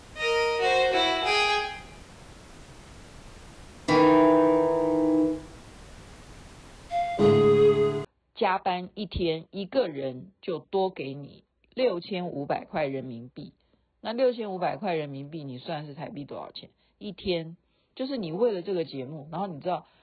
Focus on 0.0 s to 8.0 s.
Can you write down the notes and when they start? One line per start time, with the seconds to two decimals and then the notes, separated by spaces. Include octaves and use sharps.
0.17 A#4 D#5
0.60 F#4 C5
0.91 E4 F#4
1.24 G#4 G5
3.88 D#3 E3 D#4
6.90 F5
7.19 A2 D3 G#3 G#4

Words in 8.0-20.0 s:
加班一天一个人就多给你六千五百块人民币。那六千五百块人民币，你算是台币多少钱？一天就是你为了这个节目，然后你知道